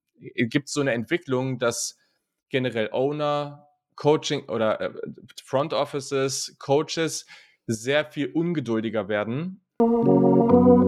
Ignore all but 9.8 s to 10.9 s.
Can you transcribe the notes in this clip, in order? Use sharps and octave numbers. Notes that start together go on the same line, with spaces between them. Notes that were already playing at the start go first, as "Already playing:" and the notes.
Already playing: A#3
C#3 F#3
F#2 B3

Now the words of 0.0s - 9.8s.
gibt so eine Entwicklung, dass generell Owner, Coaching oder äh, Front Offices, Coaches sehr viel ungeduldiger werden,